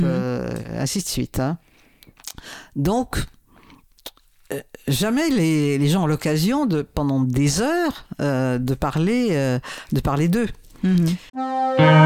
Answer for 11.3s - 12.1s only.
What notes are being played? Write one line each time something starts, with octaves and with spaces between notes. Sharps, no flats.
C4
D#3 D#4